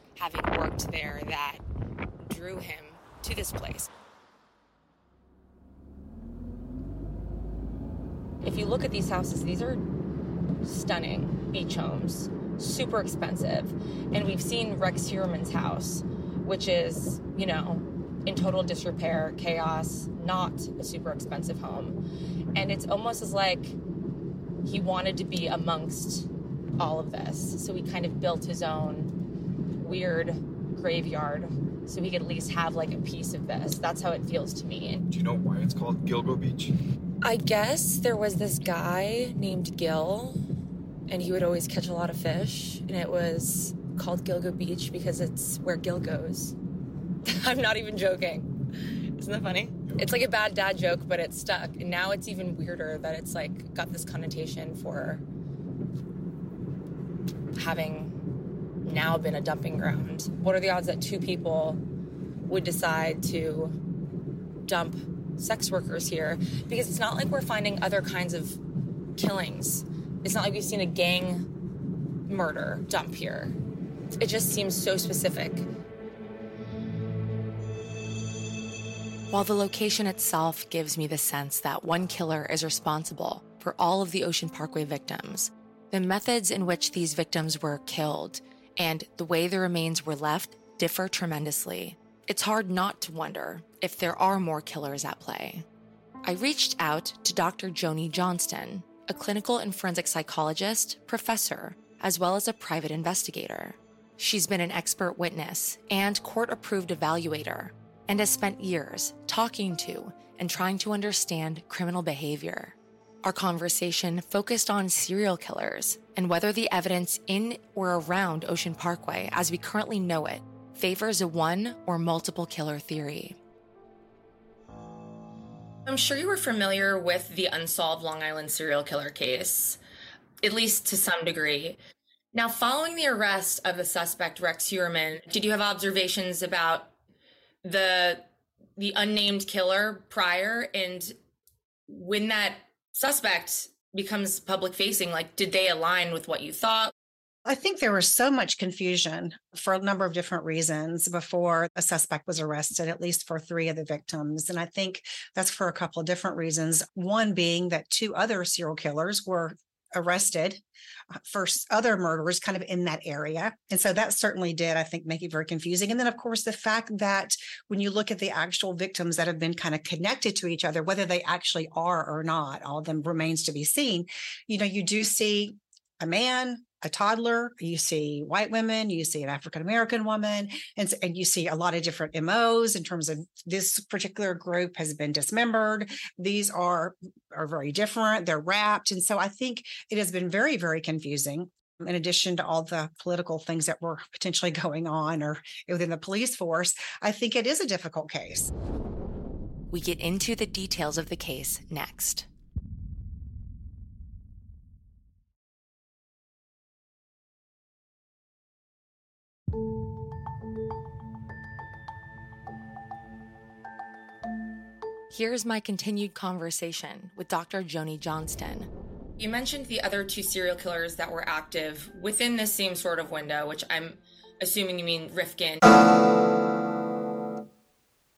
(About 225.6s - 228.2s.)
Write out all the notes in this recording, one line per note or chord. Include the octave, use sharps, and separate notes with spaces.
D3 E3 F3 A3 B3 C#4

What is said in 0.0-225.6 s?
having worked there that drew him to this place. If you look at these houses, these are stunning beach homes super expensive. And we've seen Rex Heuermann's house, which is, you know, in total disrepair, chaos, not a super expensive home. And it's almost as like he wanted to be amongst all of this. So he kind of built his own weird graveyard so he could at least have like a piece of this. That's how it feels to me. Do you know why it's called Gilgo Beach? I guess there was this guy named Gil and he would always catch a lot of fish. And it was called Gilgo Beach because it's where Gil goes. I'm not even joking. Isn't that funny? It's like a bad dad joke, but it's stuck. And now it's even weirder that it's like got this connotation for having now been a dumping ground. What are the odds that two people would decide to dump sex workers here? Because it's not like we're finding other kinds of killings it's not like we've seen a gang murder dump here. It just seems so specific. While the location itself gives me the sense that one killer is responsible for all of the Ocean Parkway victims, the methods in which these victims were killed and the way the remains were left differ tremendously. It's hard not to wonder if there are more killers at play. I reached out to Dr. Joni Johnston, a clinical and forensic psychologist, professor, as well as a private investigator. She's been an expert witness and court approved evaluator and has spent years talking to and trying to understand criminal behavior. Our conversation focused on serial killers and whether the evidence in or around Ocean Parkway as we currently know it favors a one or multiple killer theory. I'm sure you were familiar with the unsolved Long Island serial killer case, at least to some degree. Now, following the arrest of the suspect Rex Heuermann, did you have observations about the the unnamed killer prior and when that suspect becomes public facing like did they align with what you thought I think there was so much confusion for a number of different reasons before a suspect was arrested, at least for three of the victims. And I think that's for a couple of different reasons. One being that two other serial killers were arrested uh, for other murders kind of in that area. And so that certainly did, I think, make it very confusing. And then, of course, the fact that when you look at the actual victims that have been kind of connected to each other, whether they actually are or not, all of them remains to be seen. You know, you do see a man, a toddler, you see white women, you see an African American woman, and, and you see a lot of different MOs in terms of this particular group has been dismembered. These are, are very different. They're wrapped. And so I think it has been very, very confusing. In addition to all the political things that were potentially going on or within the police force, I think it is a difficult case. We get into the details of the case next. Here's my continued conversation with Dr. Joni Johnston. You mentioned the other two serial killers that were active within this same sort of window, which I'm assuming you mean Rifkin